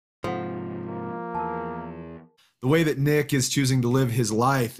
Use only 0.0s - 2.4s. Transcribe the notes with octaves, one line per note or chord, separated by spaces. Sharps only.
G#2 C3 F3 A4 F#5
A#3
E2 A#4 A5